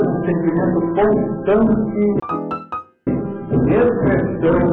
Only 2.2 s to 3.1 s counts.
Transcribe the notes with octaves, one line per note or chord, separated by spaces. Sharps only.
D6
E3 G#3 B3 D4 D#6
E6
D#6